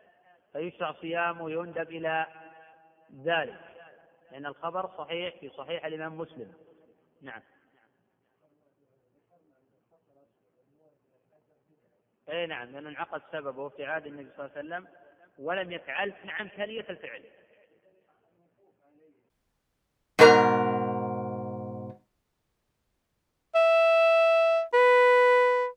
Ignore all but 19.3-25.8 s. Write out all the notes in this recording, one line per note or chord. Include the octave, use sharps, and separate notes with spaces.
G#2 B2 A#4 A#5
E5
B4